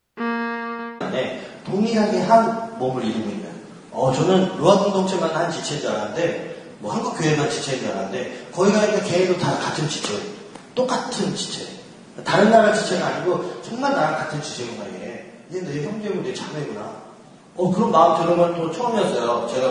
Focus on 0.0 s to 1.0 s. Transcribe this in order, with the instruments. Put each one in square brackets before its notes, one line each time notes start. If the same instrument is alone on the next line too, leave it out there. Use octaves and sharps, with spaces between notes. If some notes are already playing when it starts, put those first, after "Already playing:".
[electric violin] A#3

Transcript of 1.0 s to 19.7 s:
안에 동일하게 한 몸을 이루고 있는. 어 저는 로아 공동체만 한 지체인 줄 알았는데 뭐 한국 교회만 지체인 줄 알았는데 거기 가니까 걔네도 다 같은 지체, 똑같은 지체. 다른 나라 지체가 아니고 정말 나랑 같은 지체구나 이게. 이제 내 형제고 내 자매구나. 어 그런 마음 드는 건또 처음이었어요. 제가